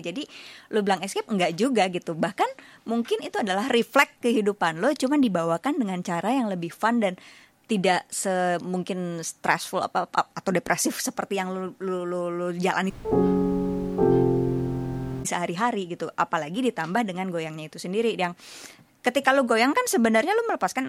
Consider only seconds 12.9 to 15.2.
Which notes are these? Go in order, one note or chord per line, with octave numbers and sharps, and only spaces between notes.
A4
C#3 F#3 F#4 G#4
C3 F3 G4 A4